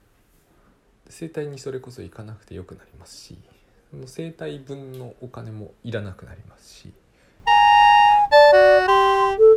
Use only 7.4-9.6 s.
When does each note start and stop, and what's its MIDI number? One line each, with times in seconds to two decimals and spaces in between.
7.47 8.25 80
7.47 8.15 82
8.32 8.78 74
8.32 8.49 81
8.53 8.88 66
8.88 9.34 67
8.88 9.25 84
9.38 9.52 69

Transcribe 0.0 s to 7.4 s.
声帯にそれこそ行かなくてよくなりますしその生態分のお金もいらなくなりますし